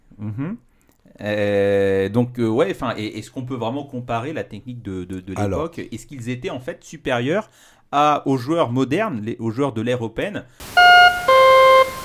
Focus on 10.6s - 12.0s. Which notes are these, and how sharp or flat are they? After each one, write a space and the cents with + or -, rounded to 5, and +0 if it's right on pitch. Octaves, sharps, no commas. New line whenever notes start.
F5 +40
C5 +10